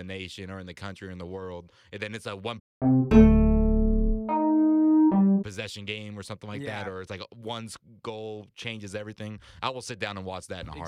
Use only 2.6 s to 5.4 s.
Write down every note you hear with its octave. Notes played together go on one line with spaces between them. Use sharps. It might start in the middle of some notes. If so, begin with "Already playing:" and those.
C3
D1 A3
D#4
G3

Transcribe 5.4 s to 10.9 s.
possession game or something like that, or it's like one s- goal changes everything. I will sit down and watch that in a heartbeat.